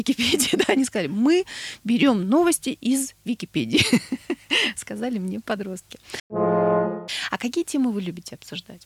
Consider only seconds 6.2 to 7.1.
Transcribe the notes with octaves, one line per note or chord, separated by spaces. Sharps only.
A2 F3 G#3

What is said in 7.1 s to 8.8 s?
А какие темы вы любите обсуждать?